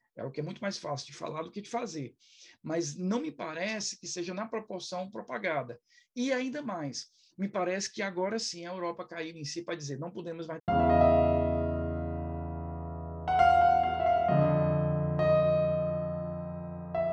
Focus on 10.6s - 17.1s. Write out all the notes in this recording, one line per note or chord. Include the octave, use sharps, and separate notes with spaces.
E2 C#3 E3 F5
E5
D#5
E5
F#5
F5
F#5
F5
E5
F5
F2 D3 D#5
D#5
E5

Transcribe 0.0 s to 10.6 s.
É o que é muito mais fácil de falar do que de fazer. Mas não me parece que seja na proporção propagada. E ainda mais, me parece que agora sim a Europa caiu em si para dizer não podemos mais